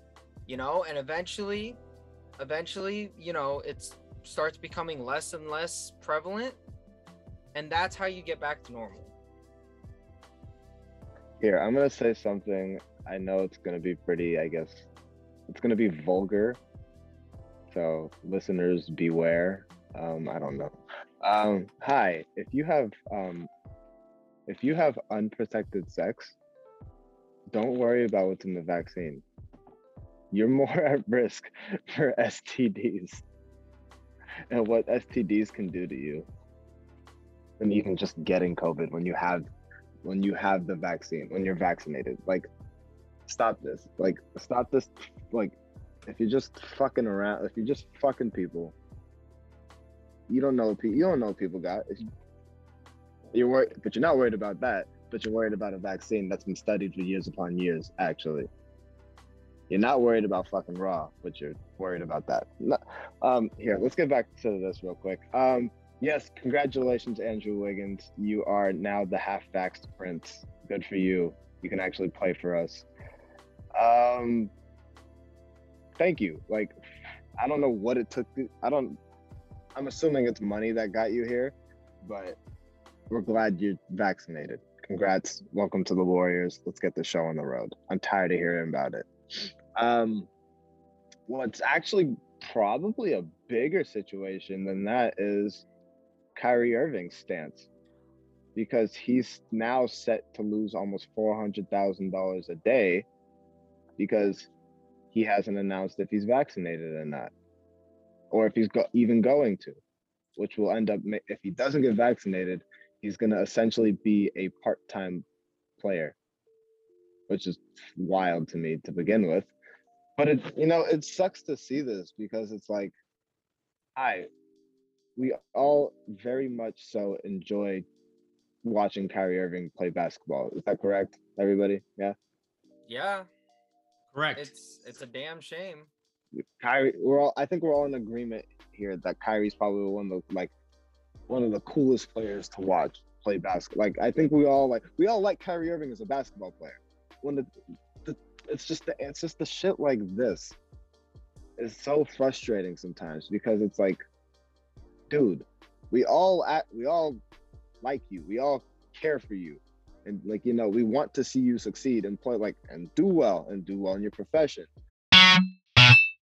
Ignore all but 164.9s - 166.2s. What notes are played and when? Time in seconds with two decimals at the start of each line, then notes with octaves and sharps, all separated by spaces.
165.13 F#3
165.77 B2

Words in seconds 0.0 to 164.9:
you know and eventually eventually you know it starts becoming less and less prevalent and that's how you get back to normal Here, I'm gonna say something. I know it's gonna be pretty, I guess, it's gonna be vulgar. So listeners beware. Um, I don't know. Um, hi, if you have um, if you have unprotected sex, don't worry about what's in the vaccine. You're more at risk for STDs and what STDs can do to you than even just getting COVID when you have when you have the vaccine, when you're vaccinated. Like, stop this. Like, stop this. Like, if you're just fucking around, if you're just fucking people, you don't know. You don't know people got. You're worried, but you're not worried about that. But you're worried about a vaccine that's been studied for years upon years. Actually, you're not worried about fucking raw, but you're worried about that. Um, here, let's get back to this real quick. Um, Yes, congratulations, Andrew Wiggins. You are now the half vaxxed prince. Good for you. You can actually play for us. Um, thank you. Like, I don't know what it took. To, I don't. I'm assuming it's money that got you here, but we're glad you're vaccinated. Congrats. Welcome to the Warriors. Let's get the show on the road. I'm tired of hearing about it. Um, what's actually probably a bigger situation than that is Kyrie Irving's stance. Because he's now set to lose almost $400,000 a day because he hasn't announced if he's vaccinated or not or if he's go- even going to which will end up if he doesn't get vaccinated he's going to essentially be a part-time player which is wild to me to begin with. But it, you know, it sucks to see this because it's like, I, we all very much so enjoy watching Kyrie Irving play basketball. Is that correct, everybody? Yeah. Yeah, Correct. it's it's a damn shame. Kyrie, we're all. I think we're all in agreement here that Kyrie's probably one of the like one of the coolest players to watch play basketball. Like I think we all like we all like Kyrie Irving as a basketball player. When the, the it's just the it's just the shit like this is so frustrating sometimes because it's like, dude, we all act, we all like you, we all care for you, and like you know we want to see you succeed and play like and do well and do well in your profession.